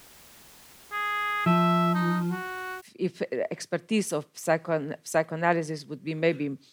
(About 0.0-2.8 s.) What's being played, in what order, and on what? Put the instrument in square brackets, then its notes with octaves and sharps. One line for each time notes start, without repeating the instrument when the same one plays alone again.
[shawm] G#4
[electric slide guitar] F3 [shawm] E5
[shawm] D#4
F#4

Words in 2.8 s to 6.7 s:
if expertise of psycho- psychoanalysis would be maybe